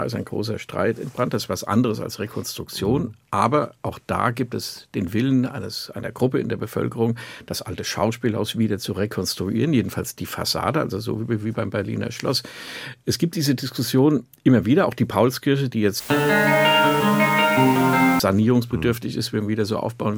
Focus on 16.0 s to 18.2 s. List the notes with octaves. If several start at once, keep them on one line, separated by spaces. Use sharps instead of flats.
D3
G#3
D#4
A#4
D3
G#3
D#4
A#4
C3
F3
C4